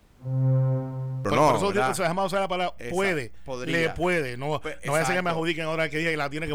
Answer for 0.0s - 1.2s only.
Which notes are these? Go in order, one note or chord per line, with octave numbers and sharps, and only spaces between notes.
C3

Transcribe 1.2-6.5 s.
o Por, no. por eso ¿verdad? se usar la palabra puede. Podría. Le puede. No, Pues, no a ser que me adjudiquen ahora que diga que la tiene que